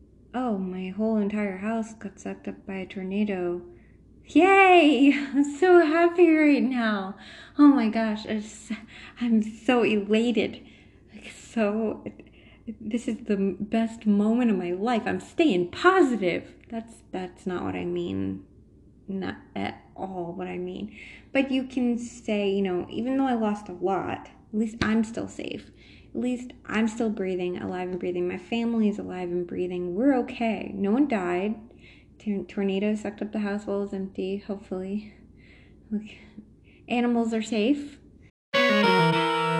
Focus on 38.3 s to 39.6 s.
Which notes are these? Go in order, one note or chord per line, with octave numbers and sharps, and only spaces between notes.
B3 C#5
G#3
F#3 A#4
E3
E3 A#4